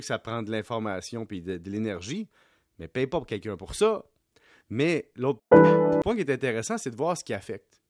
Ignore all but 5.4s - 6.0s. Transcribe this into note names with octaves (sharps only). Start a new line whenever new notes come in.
E3 G3 D4 A4 B4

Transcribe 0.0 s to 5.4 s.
que ça prend de l'information puis de, l'énergie, mais paye pas pour quelqu'un pour ça. Mais l'autre